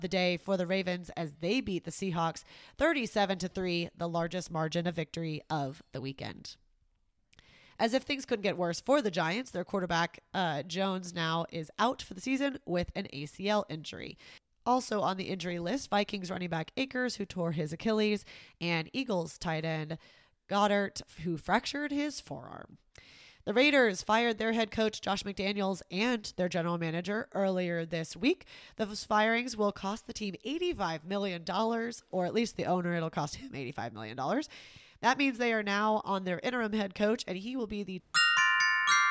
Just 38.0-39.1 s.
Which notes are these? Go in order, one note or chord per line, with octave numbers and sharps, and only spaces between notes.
D#6 F6 F#6 A#6 F7
C6 A6 D7
A6 C#7
D6 F6 G6 C7